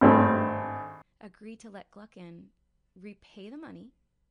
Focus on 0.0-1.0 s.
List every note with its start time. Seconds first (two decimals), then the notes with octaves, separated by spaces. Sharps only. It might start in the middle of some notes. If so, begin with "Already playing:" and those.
0.01 G#1 G2 A3 C4